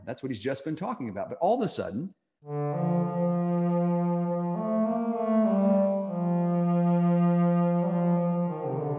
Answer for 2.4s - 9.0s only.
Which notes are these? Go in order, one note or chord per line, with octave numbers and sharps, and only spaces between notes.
D3
F3
F3
F3
A3
A#3
A3
G3
F3
G3
F3
F3
D#3
C3
D3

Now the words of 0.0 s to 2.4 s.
That's what he's just been talking about. But all of a sudden,